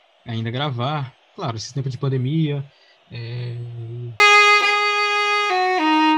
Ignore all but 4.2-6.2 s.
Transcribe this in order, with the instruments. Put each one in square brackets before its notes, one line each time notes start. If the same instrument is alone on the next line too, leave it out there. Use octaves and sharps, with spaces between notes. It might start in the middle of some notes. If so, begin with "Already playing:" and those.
Already playing: [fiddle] G#4
G#4
F#4
D#4